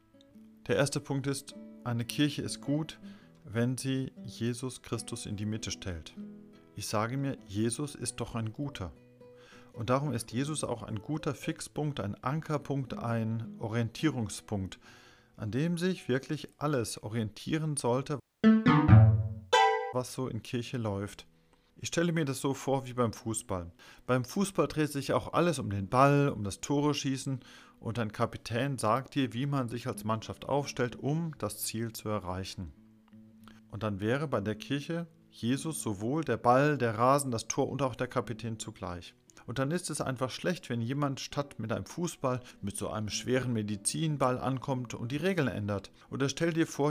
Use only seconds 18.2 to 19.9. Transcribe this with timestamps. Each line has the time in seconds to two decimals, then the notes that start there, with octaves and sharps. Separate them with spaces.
18.44 A3
18.66 D3 D#3 B3
18.88 F#2 A2
19.53 A4 B4 G5 B5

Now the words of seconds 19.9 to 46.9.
was so in Kirche läuft. Ich stelle mir das so vor wie beim Fußball. Beim Fußball dreht sich auch alles um den Ball, um das Tore schießen und ein Kapitän sagt dir, wie man sich als Mannschaft aufstellt, um das Ziel zu erreichen. Und dann wäre bei der Kirche Jesus sowohl der Ball, der Rasen, das Tor und auch der Kapitän zugleich. Und dann ist es einfach schlecht, wenn jemand statt mit einem Fußball mit so einem schweren Medizinball ankommt und die Regeln ändert. Oder stell dir vor,